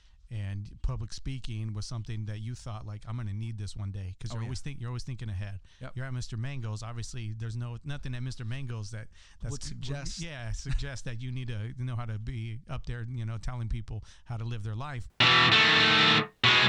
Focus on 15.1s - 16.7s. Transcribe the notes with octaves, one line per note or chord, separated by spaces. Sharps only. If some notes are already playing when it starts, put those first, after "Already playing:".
B2 E3
D#3 A3
B2 G#3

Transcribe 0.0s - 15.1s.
and public speaking was something that you thought like I'm going to need this one day because Oh, you're yeah. always think you're always thinking ahead. Yep. You're at Mr. Mango's. Obviously, there's no nothing at Mr. Mango's that that's, Would suggest- Yeah, suggest that you need to know how to be up there. You know, telling people how to live their life.